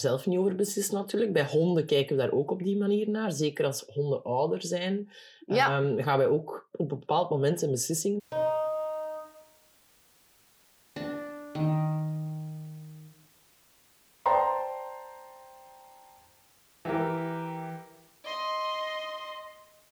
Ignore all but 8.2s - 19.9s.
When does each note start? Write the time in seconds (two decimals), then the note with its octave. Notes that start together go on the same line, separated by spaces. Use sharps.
8.32 D#4
10.96 D4
11.55 D#3
14.26 C5 D5 G5 A5 A#5 C6
16.85 E3 G4 A#4
18.24 D#5 C6